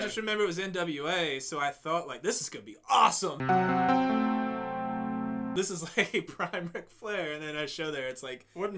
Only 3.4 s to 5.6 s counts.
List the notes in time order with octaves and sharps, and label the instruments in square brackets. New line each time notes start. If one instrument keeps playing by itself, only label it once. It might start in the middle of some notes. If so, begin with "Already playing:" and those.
Already playing: [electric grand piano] C3
F#3 F#5
C4
C4 G5
A3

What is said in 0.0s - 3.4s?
just remember it was NWA, so I thought like this is gonna be awesome.